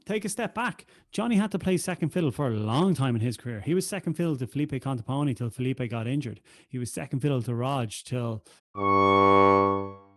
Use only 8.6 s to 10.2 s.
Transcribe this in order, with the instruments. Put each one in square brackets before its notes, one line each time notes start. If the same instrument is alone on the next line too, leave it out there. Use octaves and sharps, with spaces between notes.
[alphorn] G2 [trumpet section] C#6